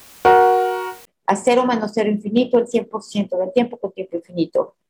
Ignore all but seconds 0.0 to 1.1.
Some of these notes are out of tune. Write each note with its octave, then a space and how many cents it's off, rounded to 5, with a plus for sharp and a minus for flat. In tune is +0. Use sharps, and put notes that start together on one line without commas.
F#4 +0 A#4 +15